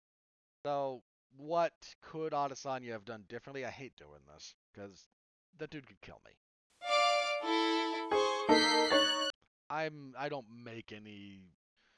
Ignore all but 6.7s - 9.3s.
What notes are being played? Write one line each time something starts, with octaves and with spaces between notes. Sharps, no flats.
D5 F5 D6
E4 A4
G#4 C5 C#6
A#3 D#4 A4 G6 B6 C7
D#4 C#5 F#6 A6